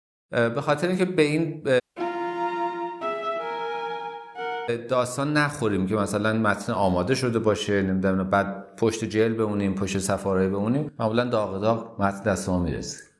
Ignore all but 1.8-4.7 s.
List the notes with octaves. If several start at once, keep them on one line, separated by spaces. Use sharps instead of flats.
F4 A#5
G#4 E5
A#4 G#5
A#4 F#5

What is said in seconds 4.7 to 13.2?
داستان نخوریم که مثلا متن آماده شده باشه نمی‌دونم بعد پشت جل بمونیم پشت سفاره بمونیم معمولا داغ داغ متن دست ما می‌رسه.